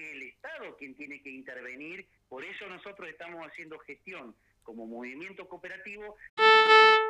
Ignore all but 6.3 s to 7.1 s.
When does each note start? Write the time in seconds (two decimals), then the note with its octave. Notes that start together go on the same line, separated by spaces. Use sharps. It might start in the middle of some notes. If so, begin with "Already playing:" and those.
6.40 A4
6.68 A4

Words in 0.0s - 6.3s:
el Estado quien tiene que intervenir. Por eso nosotros estamos haciendo gestión como movimiento cooperativo,